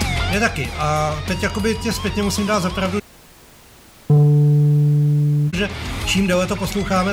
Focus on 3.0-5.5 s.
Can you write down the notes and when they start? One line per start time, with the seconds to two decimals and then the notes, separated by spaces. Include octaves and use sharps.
4.10 D3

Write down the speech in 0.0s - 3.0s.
Mě taky. A teď jakoby tě zpětně musím dát zapravdu,